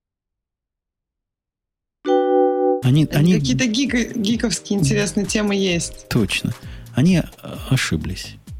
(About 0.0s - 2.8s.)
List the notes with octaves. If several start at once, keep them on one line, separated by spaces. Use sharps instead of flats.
D4 F#4 B4 G5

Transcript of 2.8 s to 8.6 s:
Они, они... Какие-то гик, гиковские интересные темы есть. Точно. Они ошиблись.